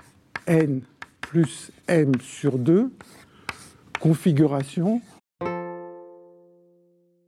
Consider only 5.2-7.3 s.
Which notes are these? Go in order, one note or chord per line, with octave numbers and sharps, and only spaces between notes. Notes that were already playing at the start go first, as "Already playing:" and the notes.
F3 A4